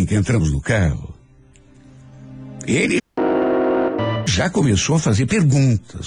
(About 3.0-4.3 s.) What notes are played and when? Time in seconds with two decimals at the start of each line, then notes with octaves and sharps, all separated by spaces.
3.17 C4 D#4 E4 F#4 A#4
3.99 A2 D5 B5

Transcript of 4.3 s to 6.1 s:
já começou a fazer perguntas